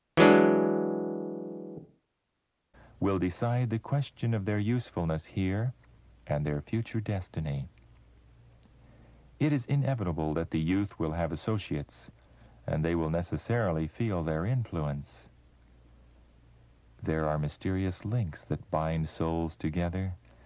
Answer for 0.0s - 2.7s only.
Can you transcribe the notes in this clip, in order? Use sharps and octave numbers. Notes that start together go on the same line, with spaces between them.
E3 F#3 G#3 D4